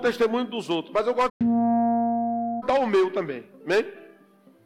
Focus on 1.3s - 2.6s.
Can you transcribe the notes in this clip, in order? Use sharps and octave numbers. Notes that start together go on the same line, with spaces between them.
A#3